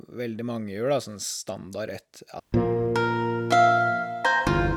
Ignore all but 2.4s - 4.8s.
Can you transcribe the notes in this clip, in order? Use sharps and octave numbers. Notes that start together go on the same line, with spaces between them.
A#2 F3 A#3
A#4
E5 F5
C5 G#5 A#5
G1 E2 F4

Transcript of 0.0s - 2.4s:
veldig mange gjør, da, sånn standard ett